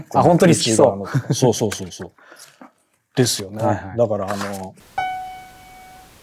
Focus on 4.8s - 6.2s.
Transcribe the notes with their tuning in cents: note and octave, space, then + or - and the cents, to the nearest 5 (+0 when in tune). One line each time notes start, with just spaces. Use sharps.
F#5 +10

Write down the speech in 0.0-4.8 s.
はい、あ、本当に好きそう。そうそうそうそう。ですよね。はいはい、だからあの、